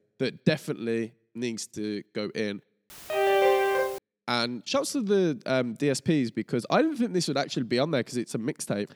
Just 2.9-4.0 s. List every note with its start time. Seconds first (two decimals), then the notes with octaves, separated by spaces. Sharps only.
3.10 G4 D#5
3.27 D5
3.42 C5
3.75 C5